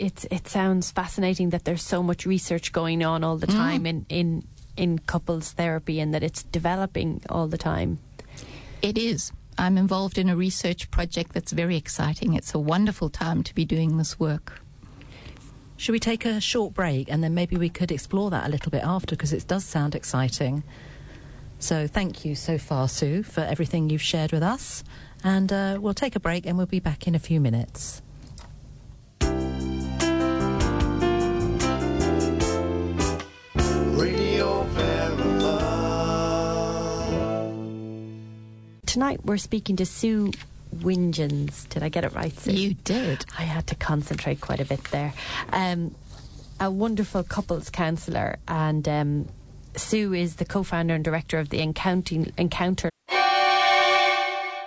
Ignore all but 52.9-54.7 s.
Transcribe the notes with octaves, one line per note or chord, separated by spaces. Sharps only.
F4 F#4 D5 G5 C#6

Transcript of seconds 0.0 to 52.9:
it it sounds fascinating that there's so much research going on all the time in in in couples therapy and that it's developing all the time. It is. I'm involved in a research project that's very exciting. It's a wonderful time to be doing this work. Should we take a short break and then maybe we could explore that a little bit after because it does sound exciting. So thank you so far, Sue, for everything you've shared with us. And uh, we'll take a break and we'll be back in a few minutes. Tonight we're speaking to Sue Wintgens. Did I get it right, Sue? You did. I had to concentrate quite a bit there. Um, a wonderful couples counsellor, and um, Sue is the co-founder and director of the Encounter,